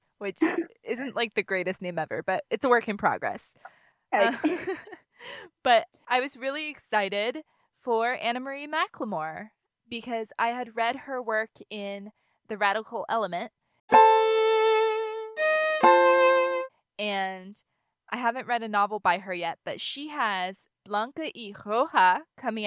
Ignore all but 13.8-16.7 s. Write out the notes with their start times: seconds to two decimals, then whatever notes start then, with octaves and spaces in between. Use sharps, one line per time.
13.92 A4 C5 A5
15.39 D#5
15.83 F4 C5 A5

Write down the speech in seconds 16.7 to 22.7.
and I haven't read a novel by her yet, but she has Blanca y Roja coming